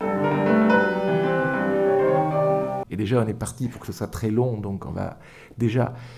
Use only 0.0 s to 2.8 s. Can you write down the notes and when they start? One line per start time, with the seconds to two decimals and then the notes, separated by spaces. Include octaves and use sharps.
0.01 G2 A4
0.16 D3
0.24 A#4
0.31 G2
0.46 A3 B4
0.62 G2
0.70 B4
0.78 F#3
0.92 G3
1.08 E3
1.23 C4
1.39 E3
1.54 G2
1.69 G3
1.85 C3 C#5
1.99 D#3 C5
2.07 C#5
2.15 D#3
2.31 C3 D5
2.46 G3
2.61 C3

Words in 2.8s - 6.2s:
Et déjà, on est parti pour que ce soit très long, donc on va déjà